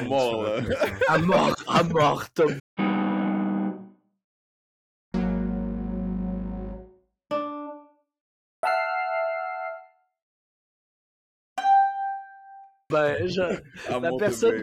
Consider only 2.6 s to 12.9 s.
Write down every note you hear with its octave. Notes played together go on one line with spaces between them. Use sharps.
A#2 G3 B3 D4 D#4 F#4
G#1 F#3 A#3
D4
E5 F#5 A5 E6 F6 C7
G5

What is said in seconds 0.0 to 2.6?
mort, là. À mort, à mort.